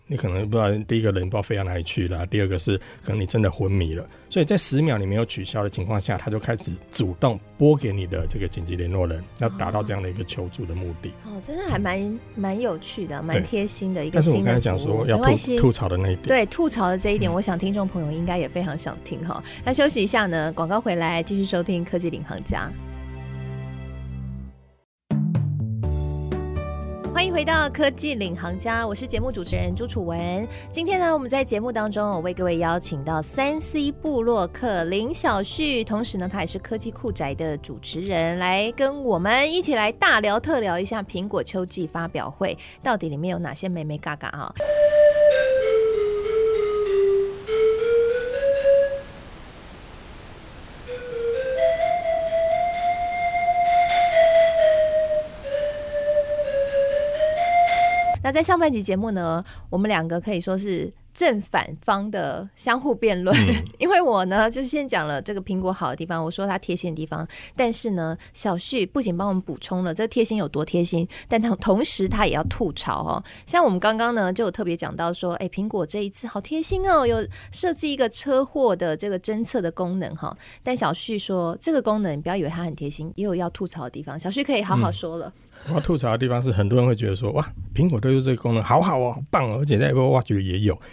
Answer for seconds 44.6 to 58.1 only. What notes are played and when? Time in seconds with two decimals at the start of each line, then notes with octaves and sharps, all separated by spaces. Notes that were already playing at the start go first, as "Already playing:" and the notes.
Already playing: D5
45.30 C5
45.61 A4
45.92 G#4
46.23 A4
46.54 G#4
46.85 G4
47.47 A4
47.78 A#4
48.08 B4
48.32 C#5
48.55 C#5
50.87 B4
51.10 A#4
51.33 C5
51.56 E5
51.80 F5
52.03 E5
52.26 E5
52.49 F5
52.72 F5
53.65 F5
53.89 F5
54.11 E5
54.34 E5
54.58 D#5
55.44 C#5
55.51 D5
56.43 C#5
56.67 C#5
56.90 D5
57.13 D#5
57.36 F5
57.67 F5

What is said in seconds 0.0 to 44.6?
你可能不知道，第一个人不知道飞到哪里去了，第二个是可能你真的昏迷了。所以在十秒你没有取消的情况下，他就开始主动拨给你的这个紧急联络人，要达到这样的一个求助的目的。哦，真的还蛮蛮有趣的，蛮贴心的一个。但是我刚才讲说要吐吐槽的那一点，对吐槽的这一点，我想听众朋友应该也非常想听哈。那休息一下呢，广告回来继续收听科技领航家。欢迎回到科技领航家，我是节目主持人朱楚文。今天呢，我们在节目当中，我为各位邀请到三 C 部落客林小旭，同时呢，他也是科技酷宅的主持人，来跟我们一起来大聊特聊一下苹果秋季发表会到底里面有哪些美眉嘎嘎哈。